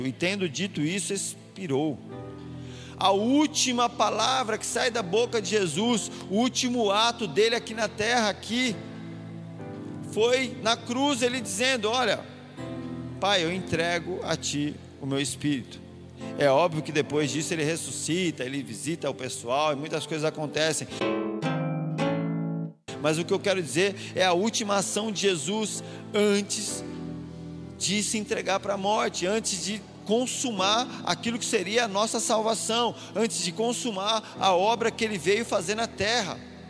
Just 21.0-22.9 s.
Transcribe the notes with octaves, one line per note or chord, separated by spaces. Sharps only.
G#3 A3 E4 F#4 C#5
D#3 F3 C4
E3 A3 C#4 D4